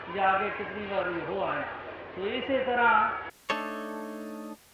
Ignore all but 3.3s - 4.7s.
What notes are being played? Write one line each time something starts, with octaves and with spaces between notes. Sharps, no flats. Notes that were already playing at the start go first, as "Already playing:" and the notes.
A3 D4 D#4 A4 C#5